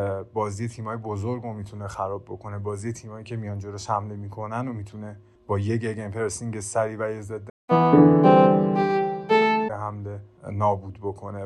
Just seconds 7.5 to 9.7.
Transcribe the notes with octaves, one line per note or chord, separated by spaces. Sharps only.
E3 B3
D3
E3
G3 C4
G4
A3 A4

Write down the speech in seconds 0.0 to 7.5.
بازی تیمای بزرگ رو می‌تونه خراب بکنه. بازی تیمایی که میان جلوش حمله می‌کنن و می‌تونه با یه gegenpressing سری و ضد